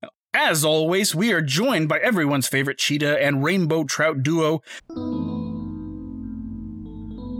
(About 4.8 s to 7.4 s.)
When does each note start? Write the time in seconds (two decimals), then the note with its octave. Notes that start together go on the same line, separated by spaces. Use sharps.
4.90 E4
4.96 F#2 B3 D#4
5.12 E3 A3 C4
5.28 E3 B3
5.44 G1 B3
5.60 F#2
5.76 F#2
5.91 G1
6.07 G1
6.23 F#2
6.39 G1
6.55 G1
6.70 G1
6.86 G1 A3
7.01 F#2
7.11 A3
7.18 B3